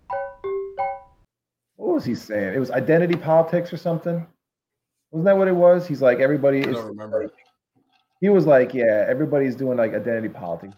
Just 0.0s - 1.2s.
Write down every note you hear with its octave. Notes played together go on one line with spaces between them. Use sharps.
C#5 G5 B5
G4
C#5 G5 B5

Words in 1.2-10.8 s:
What was he saying? It was identity politics or something. Wasn't that what it was? He's like everybody. I don't remember. Like, he was like, yeah, everybody's doing like identity politics.